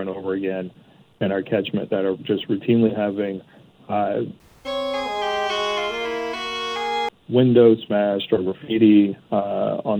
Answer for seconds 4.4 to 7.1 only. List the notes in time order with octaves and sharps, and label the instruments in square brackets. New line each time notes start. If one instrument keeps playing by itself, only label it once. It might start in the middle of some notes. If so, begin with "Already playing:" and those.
[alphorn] C4 [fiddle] C#5
[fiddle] G#4
[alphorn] G#3
[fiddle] G4
[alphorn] G#3 [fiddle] F#4
[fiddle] F4
[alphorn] A#3
[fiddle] E4
[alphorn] A#3 [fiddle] F#4
[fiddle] G#4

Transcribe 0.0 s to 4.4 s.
and over again in our catchment that are just routinely having uh,